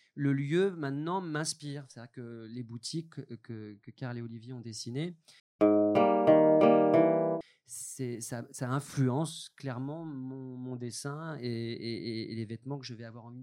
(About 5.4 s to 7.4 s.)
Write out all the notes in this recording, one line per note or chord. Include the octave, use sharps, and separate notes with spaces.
G#2
G3 A#3
D#3
G3 A#3
E3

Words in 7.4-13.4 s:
ça, ça, influence clairement mon, mon dessin et, les vêtements que je vais avoir envie